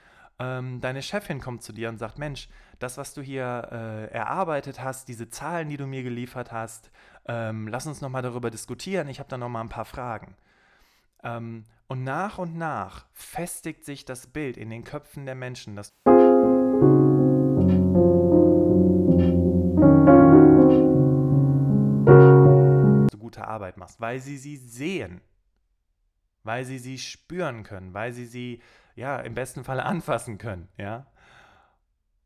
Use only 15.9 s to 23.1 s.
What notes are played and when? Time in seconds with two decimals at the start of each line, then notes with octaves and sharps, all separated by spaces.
16.06 C4 F4 G#4
16.43 C4
16.73 G#4
16.81 C#3 D#4 F#4
17.19 C4
17.57 F#2
17.95 F3
18.31 F3 D#4
18.69 F#2
19.08 F2
19.45 F#3
19.77 D#4
19.82 D#3 C#4
20.07 C#4 F4
20.20 D#3
20.32 D#4 F#4
20.57 C4
20.94 C#3
21.32 C#3
21.70 G#3
22.07 C#3 F#4 A#4
22.45 C#3
22.83 G#3